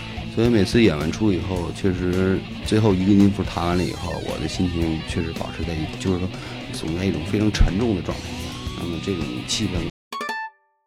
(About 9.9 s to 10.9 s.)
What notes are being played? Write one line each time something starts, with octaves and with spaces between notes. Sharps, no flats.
C#6
D5
A5